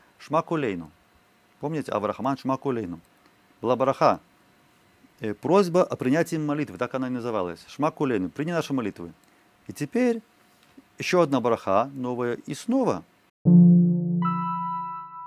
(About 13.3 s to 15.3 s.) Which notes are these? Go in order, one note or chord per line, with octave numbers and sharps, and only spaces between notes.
D3 F3
B5 E6